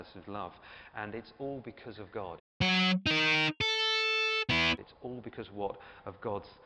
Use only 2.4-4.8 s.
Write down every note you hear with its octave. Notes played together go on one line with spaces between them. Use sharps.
F#3 F#5
D#4 A#4
A4
B3 E4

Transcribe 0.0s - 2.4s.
us with love. And it's all because of God.